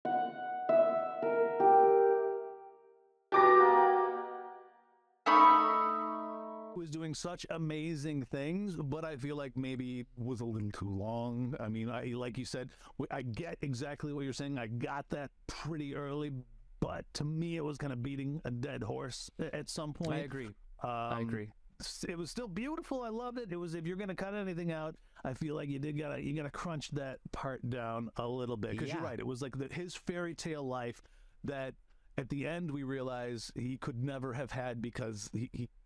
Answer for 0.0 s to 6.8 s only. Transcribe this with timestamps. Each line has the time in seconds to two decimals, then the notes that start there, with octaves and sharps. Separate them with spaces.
0.05 F#5
0.69 E5
1.22 A#4
1.60 G4
3.32 F#4 G4 B4 A5 D6 A#6
3.59 A#3 D#5 F#5
5.26 A3 D#4 B5 C#6